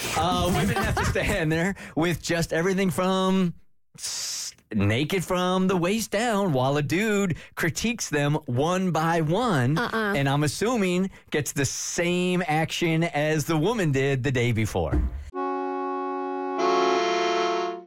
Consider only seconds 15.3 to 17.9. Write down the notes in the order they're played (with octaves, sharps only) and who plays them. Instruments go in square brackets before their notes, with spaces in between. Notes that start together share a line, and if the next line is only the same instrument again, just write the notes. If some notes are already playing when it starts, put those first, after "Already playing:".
[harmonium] C#4 F#4
[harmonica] F#3 A3 F4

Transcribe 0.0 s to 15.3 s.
Uh, women have to stand there with just everything from s- naked from the waist down, while a dude critiques them one by one, and I'm assuming gets the same action as the woman did the day before.